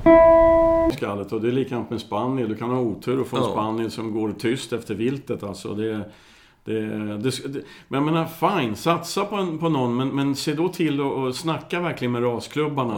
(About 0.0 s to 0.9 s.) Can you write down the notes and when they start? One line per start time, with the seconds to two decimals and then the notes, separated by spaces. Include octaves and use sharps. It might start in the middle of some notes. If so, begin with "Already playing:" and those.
0.06 E4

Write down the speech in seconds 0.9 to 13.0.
i skallet. Och det är likadant med spaniel. Du kan ha otur och få en Ja. spaniel som går tyst efter viltet. Alltså, det, det, det, det, men jag menar, fine. Satsa på, en, på någon. Men, men se då till att och snacka verkligen med rasklubbarna.